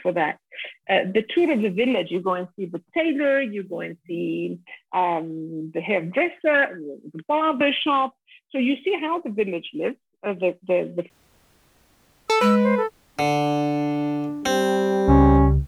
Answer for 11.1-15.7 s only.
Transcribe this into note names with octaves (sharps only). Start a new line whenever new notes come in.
A4 E6
G#3 B4
C5
A4
D3 D4
G3 C4
C#2 C#3 C#4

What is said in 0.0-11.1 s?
for that. Uh, the tour of the village, you go and see the tailor, you go and see um, the hairdresser, the barber shop. So you see how the village lives, uh, the, the, the